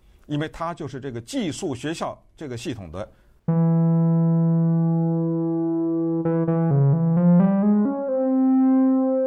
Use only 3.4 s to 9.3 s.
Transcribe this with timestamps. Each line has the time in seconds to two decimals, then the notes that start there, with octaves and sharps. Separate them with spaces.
3.48 E3
6.25 E3
6.48 E3
6.71 C#3
6.93 E3
7.17 F3
7.40 G3
7.62 G#3
7.85 C#4
8.08 C4